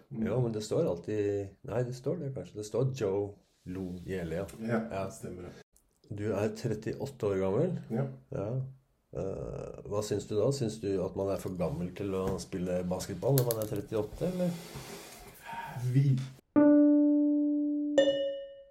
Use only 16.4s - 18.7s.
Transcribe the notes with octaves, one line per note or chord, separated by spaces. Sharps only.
D4
C#5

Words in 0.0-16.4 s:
Mm. Jo, men det står alltid Nei, det står det kanskje. Det står Joe Lo Gjele, ja. Ja, Ja. stemmer det. Du er 38 år gammel. Ja. Ja. Uh, hva syns du da? Syns du at man er for gammel til å spille basketball når man er 38, eller? Vi